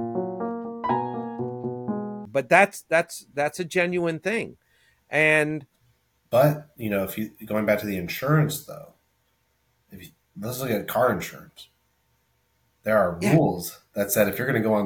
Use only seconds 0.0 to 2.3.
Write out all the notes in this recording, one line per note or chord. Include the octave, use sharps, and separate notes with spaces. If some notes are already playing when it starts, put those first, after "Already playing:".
Already playing: A#2
F#3
A#3
A#3
B5
B2 G#5 A#5
A#3
B2
B2
G#3